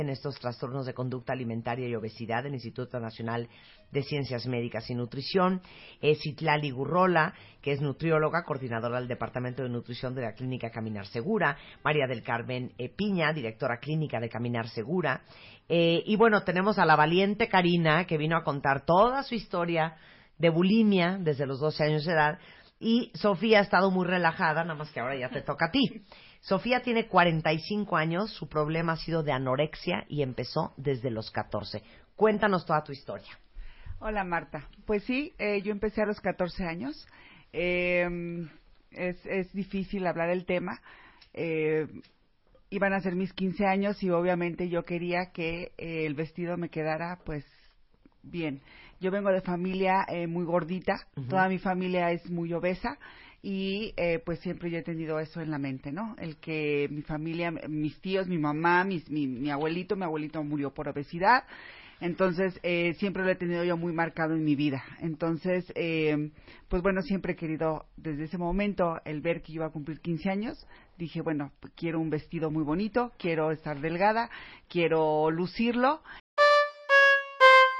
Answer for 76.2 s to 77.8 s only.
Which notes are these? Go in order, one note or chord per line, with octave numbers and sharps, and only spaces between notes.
D5
C#5
C5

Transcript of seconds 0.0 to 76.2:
en estos trastornos de conducta alimentaria y obesidad del Instituto Nacional de Ciencias Médicas y Nutrición. Es Citlali Gurrola, que es nutrióloga, coordinadora del Departamento de Nutrición de la Clínica Caminar Segura. María del Carmen eh, Piña, directora clínica de Caminar Segura. Eh, y bueno, tenemos a la valiente Karina, que vino a contar toda su historia de bulimia desde los 12 años de edad. Y Sofía ha estado muy relajada, nada más que ahora ya te toca a ti. Sofía tiene 45 años, su problema ha sido de anorexia y empezó desde los 14. Cuéntanos toda tu historia. Hola Marta. Pues sí, eh, yo empecé a los 14 años. Eh, es, es difícil hablar el tema. Eh, iban a ser mis 15 años y obviamente yo quería que eh, el vestido me quedara pues bien. Yo vengo de familia eh, muy gordita, toda mi familia es muy obesa y eh, pues siempre yo he tenido eso en la mente, ¿no? El que mi familia, mis tíos, mi mamá, mis- mi, mi abuelito, mi abuelito murió por obesidad. Entonces, eh, siempre lo he tenido yo muy marcado en mi vida. Entonces, eh, pues bueno, siempre he querido, desde ese momento, el ver que iba a cumplir 15 años, dije, bueno, quiero un vestido muy bonito, quiero estar delgada, quiero lucirlo,